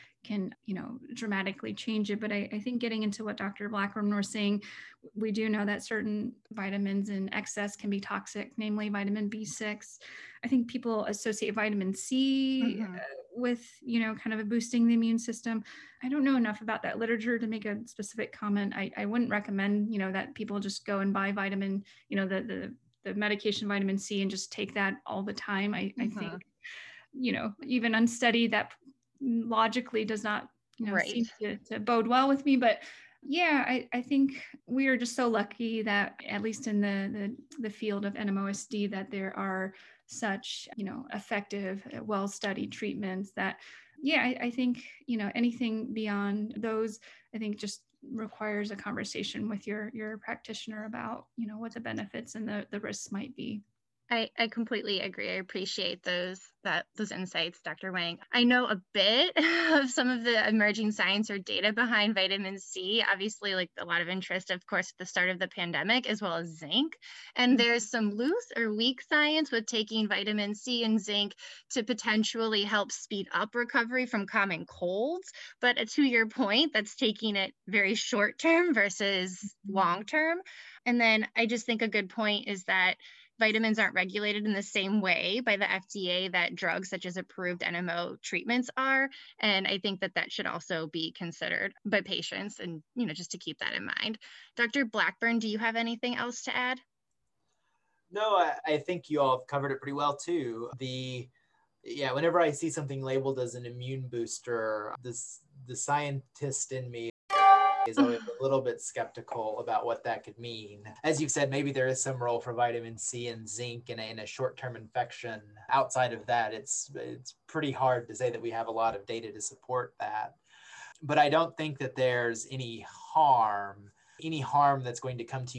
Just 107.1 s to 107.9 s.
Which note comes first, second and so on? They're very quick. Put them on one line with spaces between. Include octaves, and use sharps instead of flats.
G4 D5 G#4 G5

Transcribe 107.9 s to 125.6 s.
is always a little bit skeptical about what that could mean. As you've said, maybe there is some role for vitamin C and zinc in a, in a short-term infection. Outside of that, it's it's pretty hard to say that we have a lot of data to support that. But I don't think that there's any harm any harm that's going to come to